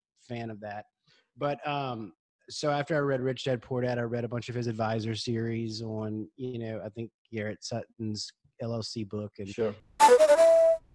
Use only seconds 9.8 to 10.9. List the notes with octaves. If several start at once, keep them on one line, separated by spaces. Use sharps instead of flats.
A5
B4
D#5
D5
E5